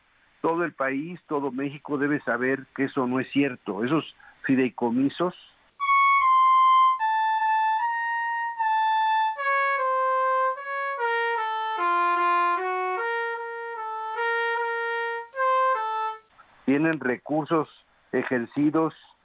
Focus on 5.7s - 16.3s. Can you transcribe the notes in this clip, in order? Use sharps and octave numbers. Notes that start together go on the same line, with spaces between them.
C#6
C6
A5
A5
A#5
A5
C#5
C5
C#5
A#4
A4
F4
F4
F#4
A#4
A#4
A4
A#4
A#4
C5
A4